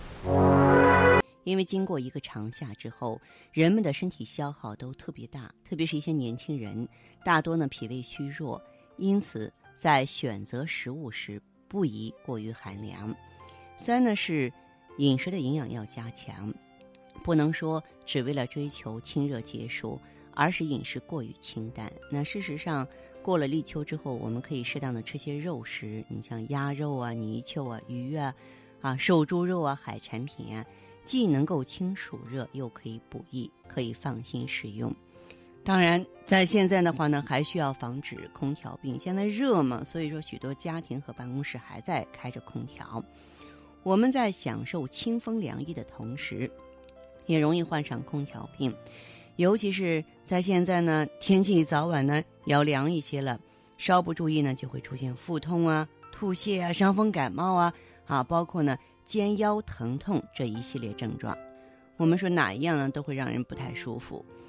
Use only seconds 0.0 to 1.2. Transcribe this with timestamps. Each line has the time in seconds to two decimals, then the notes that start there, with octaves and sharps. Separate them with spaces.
0.22 F#2 C#3
0.65 B4